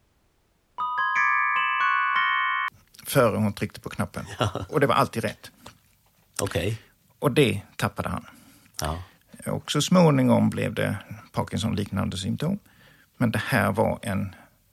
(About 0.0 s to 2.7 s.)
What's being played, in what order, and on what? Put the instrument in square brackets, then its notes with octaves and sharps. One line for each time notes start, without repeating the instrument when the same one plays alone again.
[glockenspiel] B5 D#6
C6 G#6
D6 G#6 A6 B6 C#7 D7
C6 E7 F#7
C#6 F#6 C#7
C6 F6 A6 A#6 C#7 G7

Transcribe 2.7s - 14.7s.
före hon tryckte på knappen. Och det var alltid rätt. Okej. Och det tappade han. Ja. Och så småningom blev det Parkinson-liknande symptom. Men det här var en